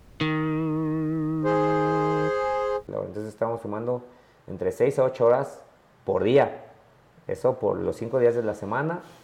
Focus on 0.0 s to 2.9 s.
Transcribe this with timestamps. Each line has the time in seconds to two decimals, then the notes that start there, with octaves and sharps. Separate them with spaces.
0.21 D#3
1.44 G#4 C5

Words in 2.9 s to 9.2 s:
la hora. Entonces estábamos sumando entre 6 a 8 horas por día. Eso por los 5 días de la semana.